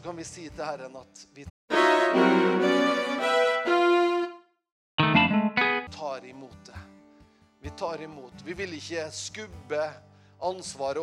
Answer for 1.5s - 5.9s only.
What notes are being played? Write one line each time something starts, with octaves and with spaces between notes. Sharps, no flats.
D#4 F4 F#4 C#5 D#5 E5
F#3 G3 C4 E4 F#4 A#4
B3 C#4 D5
B4 E5 G5
F4
D#3 A3
F2 A3 D4 F5 A5 B5
G#3 A3
B3 G#4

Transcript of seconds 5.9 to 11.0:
tar imot det. Vi tar imot. Vi vil ikke skubbe ansvaret